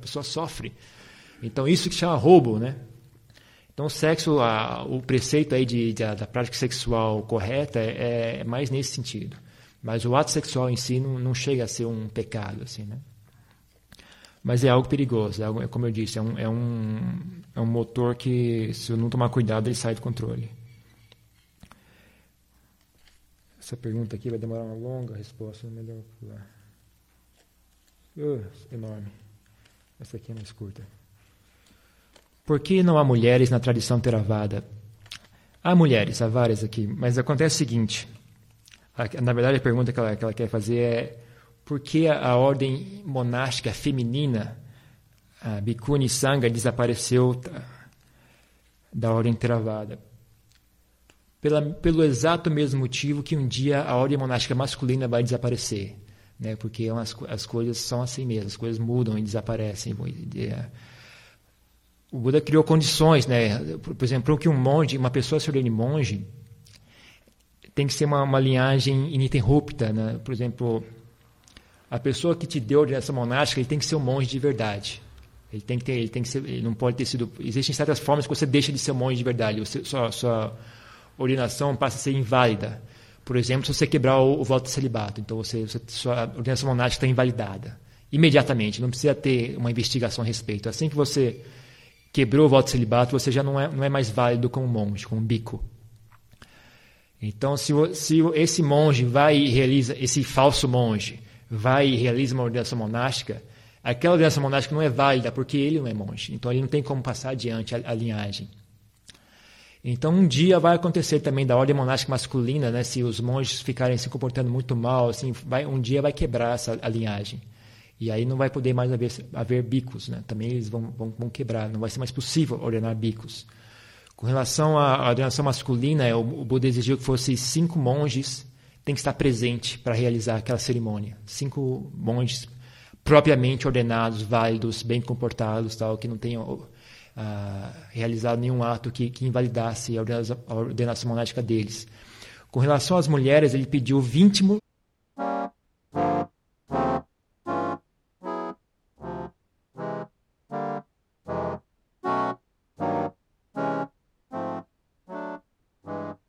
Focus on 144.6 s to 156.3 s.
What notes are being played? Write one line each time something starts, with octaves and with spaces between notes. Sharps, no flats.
G3 A#3 C#4
G2 D3 F3 A#3
D#2 C#3 F3 A3 C4
G2 E3 A3 C#4 F4
F#3 B3 E4 G#4
D2 C3 F3
C3 E3 G#3
D3 G3 A#3
F2 C3 E3 G#3
B2 F#3 A3 C#4 F#4
G2 D#3 F#3 A#3
C3 E3 G#3 C#4
G#2 F3 A3 C4
F#3 A3 D4
G2 E3 G#3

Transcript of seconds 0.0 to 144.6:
pessoa sofre. Então isso que chama roubo, né? Então o sexo, a, o preceito aí de, de, da prática sexual correta é, é, mais nesse sentido. Mas o ato sexual em si não, não chega a ser um pecado, assim, né? Mas é algo perigoso, é algo, como eu disse, é um, é, um, é um motor que, se eu não tomar cuidado, ele sai do controle. Essa pergunta aqui vai demorar uma longa resposta, é melhor pular. Enorme. Essa aqui é mais curta. Por que não há mulheres na tradição Theravada? Há mulheres, há várias aqui, mas acontece o seguinte: na verdade, a pergunta que ela, que ela quer fazer é por que a, ordem monástica feminina, a Bhikkhuni Sangha, desapareceu da ordem Theravada? Pela, pelo exato mesmo motivo que um dia a ordem monástica masculina vai desaparecer. Né? Porque é as, as coisas são assim mesmo, as coisas mudam e desaparecem. É, o Buda criou condições, né? Por exemplo, que um monge, uma pessoa se orene monge, tem que ser uma, uma linhagem ininterrupta, né? Por exemplo, a pessoa que te deu a ordenação monástica, ele tem que ser um monge de verdade. Ele tem que ter, ele tem que ser, ele não pode ter sido. Existem certas formas que você deixa de ser um monge de verdade. Você, sua ordenação passa a ser inválida. Por exemplo, se você quebrar o, o voto de celibato, então você, sua ordenação monástica está invalidada imediatamente. Não precisa ter uma investigação a respeito. Assim que você quebrou o voto de celibato, você já não é, não é mais válido como monge, como bico. Então, se, se esse monge vai e realiza, esse falso monge, vai e realiza uma ordenação monástica, aquela ordenação monástica não é válida porque ele não é monge. Então, ele não tem como passar adiante a, a linhagem. Então, um dia vai acontecer também da ordem monástica masculina, né, se os monges ficarem se comportando muito mal, assim, vai, um dia vai quebrar essa a linhagem. E aí não vai poder mais haver, haver bicos, né? Também eles vão, vão, vão, quebrar, não vai ser mais possível ordenar bicos. Com relação à ordenação masculina, o, o Buda exigiu que fosse cinco monges tem que estar presente para realizar aquela cerimônia. Cinco monges propriamente ordenados, válidos, bem comportados, tal, que não tenham uh, realizado nenhum ato que, que invalidasse a ordenação, monástica deles. Com relação às mulheres, ele pediu 20,